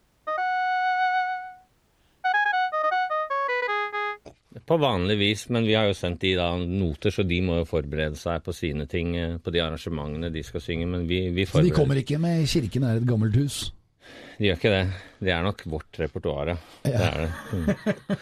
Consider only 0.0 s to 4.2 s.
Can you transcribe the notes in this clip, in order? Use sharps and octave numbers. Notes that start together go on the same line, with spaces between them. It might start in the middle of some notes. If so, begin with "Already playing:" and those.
D#5
F#5
F#5
G#5
G#5
F#5
D#5
D#5
F#5
D#5
C#5
B4
B4
G#4
G#4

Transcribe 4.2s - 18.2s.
på vanlig vis, men vi har jo sendt de da noter, så de må jo forberede seg på sine ting, eh, på de arrangementene de skal synge. Men vi, vi Så de kommer ikke med 'Kirken er et gammelt hus'? De gjør ikke det. Det er nok vårt repertoar, ja. Det er det. Mm.